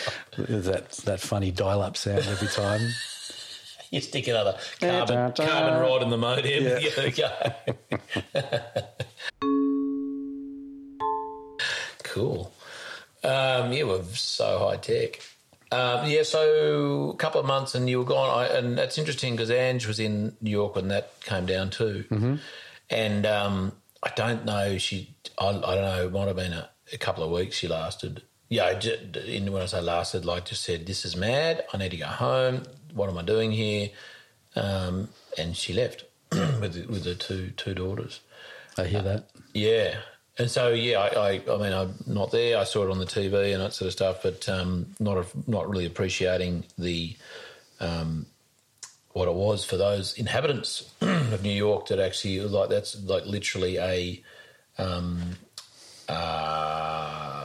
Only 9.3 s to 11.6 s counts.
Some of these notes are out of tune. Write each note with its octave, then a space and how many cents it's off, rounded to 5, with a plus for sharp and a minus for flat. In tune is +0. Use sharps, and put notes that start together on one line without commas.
C#4 +0 G#4 +40
A4 -35 A5 +0 C6 +0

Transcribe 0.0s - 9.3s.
that that funny dial-up sound every time. You stick another carbon, Da, da, da. carbon rod in the modem. Yeah. Yeah. go.